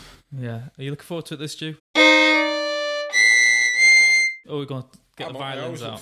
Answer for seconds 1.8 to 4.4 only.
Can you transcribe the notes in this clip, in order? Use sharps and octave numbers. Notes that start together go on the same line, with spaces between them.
D#4 C5
D5
B6 C7
C7